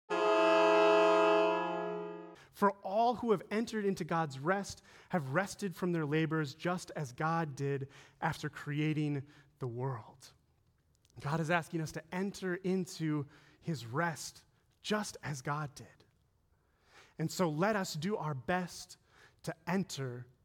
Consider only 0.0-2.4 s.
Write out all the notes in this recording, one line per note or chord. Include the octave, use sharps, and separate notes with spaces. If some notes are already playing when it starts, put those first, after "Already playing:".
F3 E4 G#4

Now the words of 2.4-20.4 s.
for all who have entered into God's rest have rested from their labors just as God did after creating the world. God is asking us to enter into his rest just as God did. And so let us do our best to enter